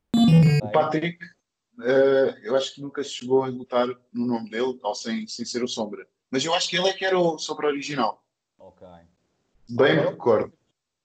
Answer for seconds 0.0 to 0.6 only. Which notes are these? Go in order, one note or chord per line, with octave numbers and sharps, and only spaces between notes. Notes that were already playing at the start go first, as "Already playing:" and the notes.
A#3
E3
D3